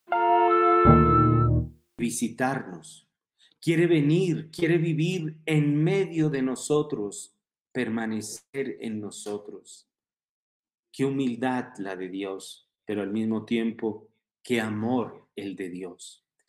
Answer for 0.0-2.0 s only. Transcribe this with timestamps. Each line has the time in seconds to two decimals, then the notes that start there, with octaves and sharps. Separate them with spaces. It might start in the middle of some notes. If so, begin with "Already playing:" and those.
0.12 F4 A4 F5 A#5
0.49 E6
0.85 D2 A#2 D#3